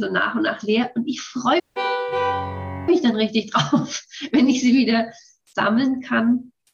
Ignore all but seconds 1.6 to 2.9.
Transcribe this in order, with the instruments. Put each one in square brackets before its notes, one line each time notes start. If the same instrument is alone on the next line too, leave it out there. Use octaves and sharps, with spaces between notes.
[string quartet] G4 B4
F#2 C#3 G4 B4